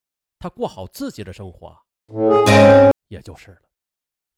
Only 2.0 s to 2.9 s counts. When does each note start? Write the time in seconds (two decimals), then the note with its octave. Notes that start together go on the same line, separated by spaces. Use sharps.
2.11 A2
2.28 G#4
2.46 G#2 C4 C#4 D#5